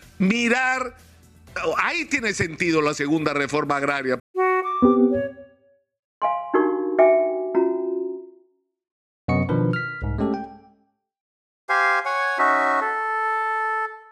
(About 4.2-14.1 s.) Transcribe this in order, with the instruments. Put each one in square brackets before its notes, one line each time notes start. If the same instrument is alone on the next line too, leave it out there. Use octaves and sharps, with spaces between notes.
[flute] F#4
D6
[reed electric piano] B3 C4 G4
[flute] C#5
[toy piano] F5 G#5 C6
D4 D#4 F#4 G4 A#4 C#6
F#4 E5 G5 G#5 D6
C#4 F4 F#4 A#5
[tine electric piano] F#2 C3 B3 D#5 C#6 C#7
B2 D#3 F3 D4 A#4 B4
F6 B6
C2 G#2
G#3 A3 C#4 G4 A4
G5
[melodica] G4 C5 F5 G#5
C#5 F#5 G#5
C#4 D#4 F#4 E5
A4